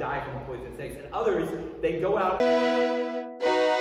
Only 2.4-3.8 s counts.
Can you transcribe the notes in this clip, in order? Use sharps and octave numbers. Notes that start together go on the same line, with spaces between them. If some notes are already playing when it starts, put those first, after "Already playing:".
Already playing: B3 E4 B4 E5
D#4 F#4 B4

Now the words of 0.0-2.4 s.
die from the poison snakes. And others, they go out